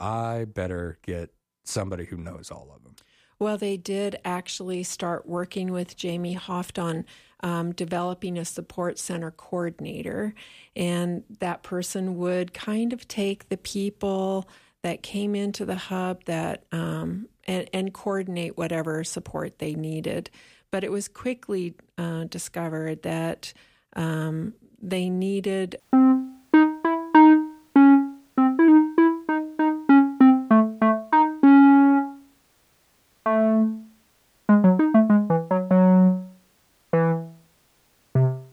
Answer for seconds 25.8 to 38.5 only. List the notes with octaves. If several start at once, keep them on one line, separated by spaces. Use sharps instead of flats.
C4
D#4
E4
D#4
C#4
C4
E4
D#4
E4
D#4
D#4
C#4
C4
A3
A3
D#4
C#4
A3
G#3
F#3
D#4
A3
G#3
E3
F#3
F#3
E3
C3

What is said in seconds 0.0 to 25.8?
I better get somebody who knows all of them. Well, they did actually start working with Jamie Hoft on um, developing a support center coordinator. And that person would kind of take the people that came into the hub that um, and, and coordinate whatever support they needed. But it was quickly uh, discovered that um, they needed